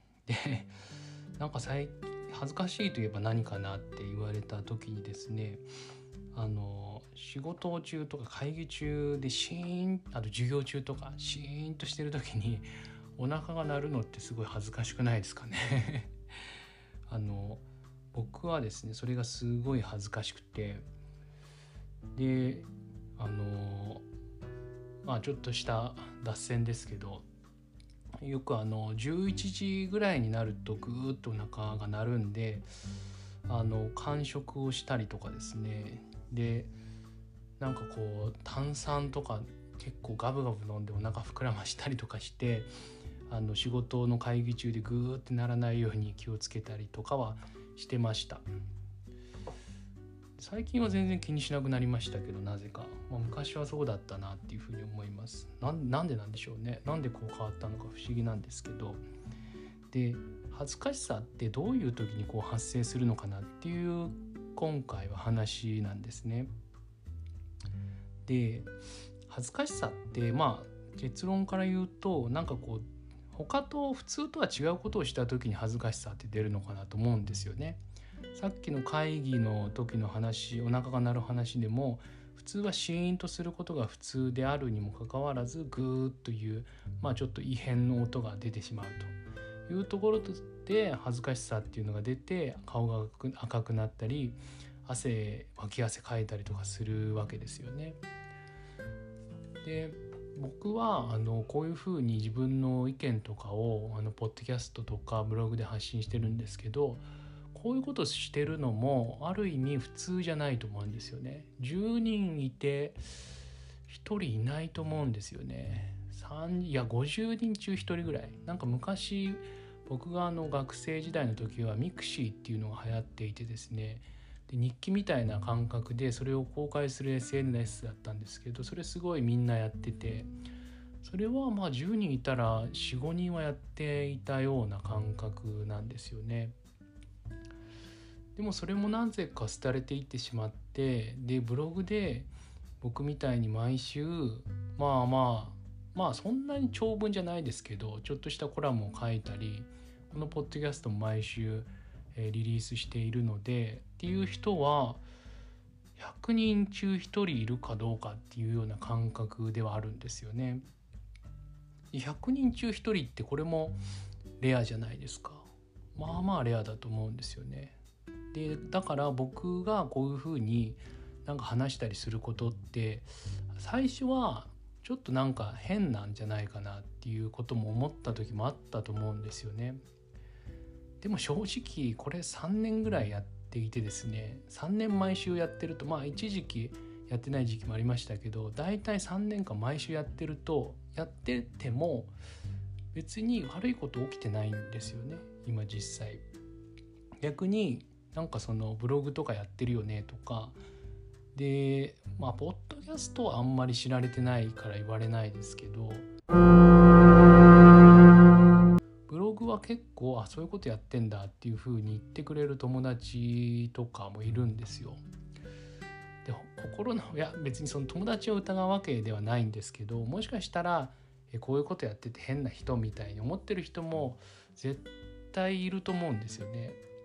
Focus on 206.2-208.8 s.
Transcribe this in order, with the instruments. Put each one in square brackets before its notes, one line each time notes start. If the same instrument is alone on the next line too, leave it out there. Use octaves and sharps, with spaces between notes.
[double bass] A1 F3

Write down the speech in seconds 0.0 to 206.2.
でなんか最恥ずかしいといえば何かなって言われた時にですねあの仕事中とか会議中でシーンあと授業中とかシーンとしてる時にお腹が鳴るのってすごい恥ずかしくないですかねあの僕はですねそれがすごい恥ずかしくてであのまあちょっとした脱線ですけど よくあの11時ぐらいになるとぐーっとお腹が鳴るんで あの間食をしたりとかですね。でなんかこう炭酸とか結構ガブガブ飲んでお腹膨らましたりとかしてあの仕事の会議中でグーってならないように気をつけたりとかはしてました。最近は全然気にしなくなりましたけどなぜか、まあ、昔はそうだったなっていうふうに思います。なんでなんでしょうね。なんでこう変わったのか不思議なんですけど。で恥ずかしさってどういう時にこう発生するのかなっていう今回は話なんですね。で恥ずかしさってまあ結論から言うとなんかこう他と普通とは違うことをした時に恥ずかしさって出るのかなと思うんですよね。さっきの会議の時の話お腹が鳴る話でも普通はシーンとすることが普通であるにもかかわらずグーッというまあちょっと異変の音が出てしまうというところで恥ずかしさっていうのが出て顔が赤くなったり汗脇汗かいたりとかするわけですよね。で僕はあのこういうふうに自分の意見とかをあのポッドキャストとかブログで発信してるんですけどこういうことしてるのもある意味普通じゃないと思うんですよね。10人いて 1人いないと思うんですよね。3いや50人中1人ぐらい。なんか昔僕があの学生時代の時はミクシーっていうのが流行っていてですね で日記みたいな感覚でそれを公開する SNS だったんですけどそれすごいみんなやってて それはまあ10人いたら45人はやっていたような感覚なんですよね。でもそれもなぜか廃れていってしまってでブログで僕みたいに毎週まあまあまあそんなに長文じゃないですけどちょっとしたコラムを書いたりこのポッドキャストも毎週リリースしているのでっていう人は 100人中1人いるかどうかっていうような感覚ではあるんですよね。100人中1人ってこれも レアじゃないですか。まあまあレアだと思うんですよね。でだから僕がこういうふうになんか話したりすることって最初はちょっとなんか変なんじゃないかなっていうことも思った時もあったと思うんですよね。でも正直これ3年ぐらいやっていてですね3年毎週やってるとまあ一時期 やってない時期もありましたけど大体3年間毎週やってるとやってても 別に悪いこと起きてないんですよね今実際。逆になんかそのブログとかやってるよねとかでまあポッドキャストはあんまり知られてないから言われないですけど